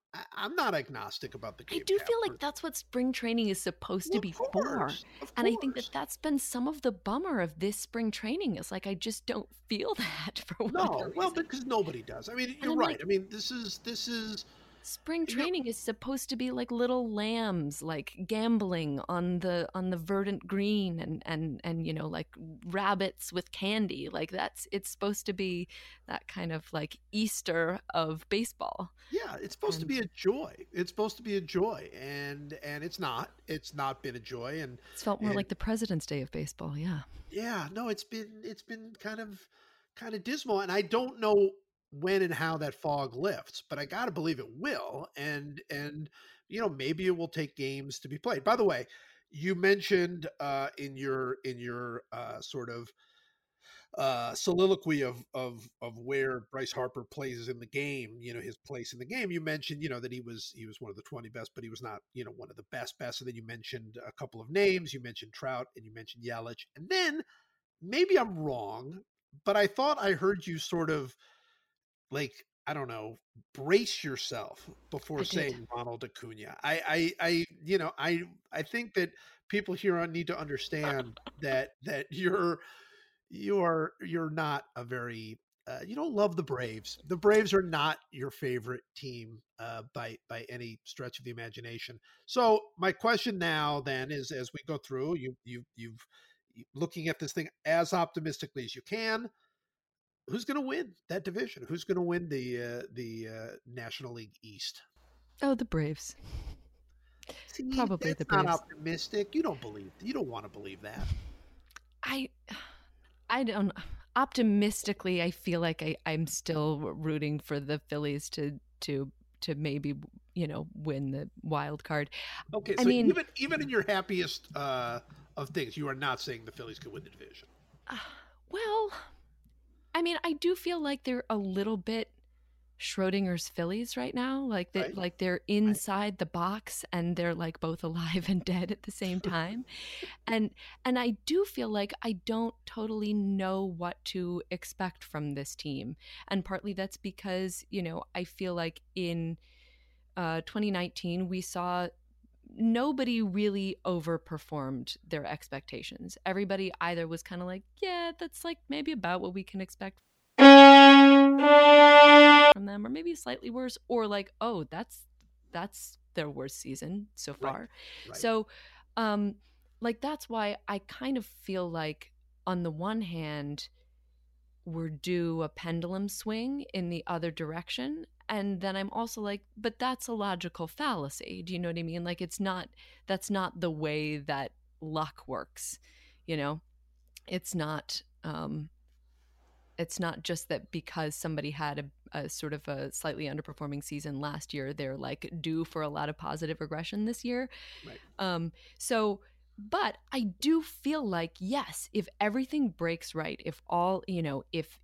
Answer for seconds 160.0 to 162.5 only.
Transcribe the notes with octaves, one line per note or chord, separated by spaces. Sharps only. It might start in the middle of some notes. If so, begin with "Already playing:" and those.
C#4
D4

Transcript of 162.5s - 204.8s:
from them, or maybe slightly worse, or like, oh, that's that's their worst season so far. Right. So, um, like that's why I kind of feel like on the one hand, we're due a pendulum swing in the other direction. And then I'm also like, but that's a logical fallacy. Do you know what I mean? Like it's not that's not the way that luck works, you know? It's not um it's not just that because somebody had a, a sort of a slightly underperforming season last year, they're like due for a lot of positive regression this year. Right. Um, so, but I do feel like yes, if everything breaks right, if all you know, if